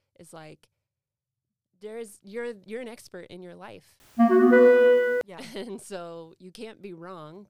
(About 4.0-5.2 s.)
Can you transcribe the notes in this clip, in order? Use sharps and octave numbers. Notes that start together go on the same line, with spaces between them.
A#3
F#4
B3
B4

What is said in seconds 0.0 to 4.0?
is like, there's you're you're an expert in your life.